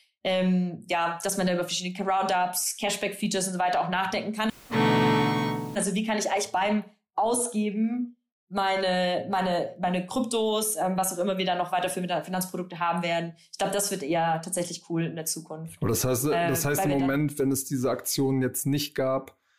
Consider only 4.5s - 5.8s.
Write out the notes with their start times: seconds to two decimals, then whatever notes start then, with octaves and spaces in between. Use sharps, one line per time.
4.73 B2 D3 E3 A3 D#4 C#6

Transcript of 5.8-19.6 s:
Also wie kann ich eigentlich beim Ausgeben meine, meine, meine Kryptos, ähm, was auch immer wir dann noch weiter für Finanzprodukte haben werden. Ich glaube, das wird eher tatsächlich cool in der Zukunft. Aber das heißt, äh, das heißt im Moment, wenn es diese Aktionen jetzt nicht gab,